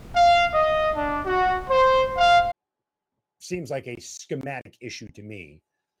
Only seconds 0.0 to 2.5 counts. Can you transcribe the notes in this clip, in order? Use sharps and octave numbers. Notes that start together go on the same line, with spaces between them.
F5
D#5
D4
F#4
C5
F5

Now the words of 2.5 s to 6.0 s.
seems like a schematic issue to me